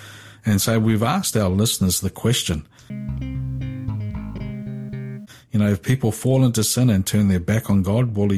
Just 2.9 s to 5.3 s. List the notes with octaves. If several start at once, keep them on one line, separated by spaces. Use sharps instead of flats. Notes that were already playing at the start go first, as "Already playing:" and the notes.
Already playing: C3 G#3
C2
C4
C3
G#2 C4
G#2
G#3
G#1
F#3
C3 G#3
C3
C3